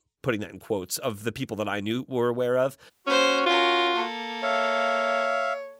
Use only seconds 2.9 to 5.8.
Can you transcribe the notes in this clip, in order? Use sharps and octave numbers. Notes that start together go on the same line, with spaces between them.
A#3 C#4 F#4 C5
C#4 F4 A#4
A#3 A4
C#5 E5 F5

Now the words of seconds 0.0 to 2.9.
putting that in quotes of the people that I knew were aware of.